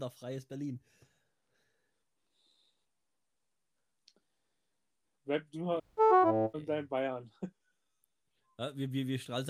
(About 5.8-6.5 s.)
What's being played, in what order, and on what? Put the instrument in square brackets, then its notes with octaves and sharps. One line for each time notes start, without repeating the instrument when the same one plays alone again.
[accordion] A4
F#4
A2 E4